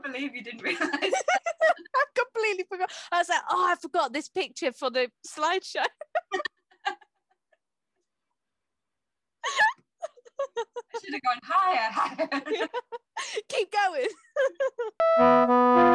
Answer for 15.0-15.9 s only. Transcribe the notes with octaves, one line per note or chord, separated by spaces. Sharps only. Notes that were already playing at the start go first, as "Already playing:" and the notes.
Already playing: E5
B3
B3
F4